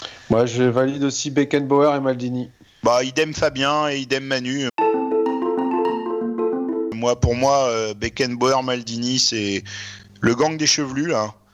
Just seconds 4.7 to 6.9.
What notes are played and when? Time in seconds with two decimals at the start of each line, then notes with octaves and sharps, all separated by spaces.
4.78 E4 A4 A5
4.94 C4
5.11 E4 A4
5.26 C4 A#5
5.42 F4 A4 A#5
5.57 C4 A#5
5.71 F4 A5
5.79 A4
5.85 A#3 A#5
6.06 F4 A4
6.21 A#3
6.38 F4 A4
6.53 C4
6.69 E4 A4